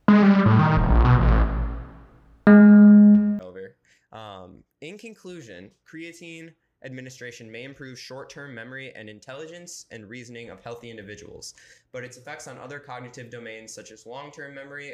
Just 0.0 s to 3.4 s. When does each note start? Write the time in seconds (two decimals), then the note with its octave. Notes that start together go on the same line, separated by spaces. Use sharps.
0.08 G#3
0.22 G3
0.46 A2
0.59 D#3
0.77 E1
0.89 A#1
1.05 B2
1.18 A1
2.47 G#3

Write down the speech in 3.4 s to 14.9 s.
over. Um, in conclusion, creatine administration may improve short-term memory and intelligence and reasoning of healthy individuals, but its effects on other cognitive domains such as long-term memory,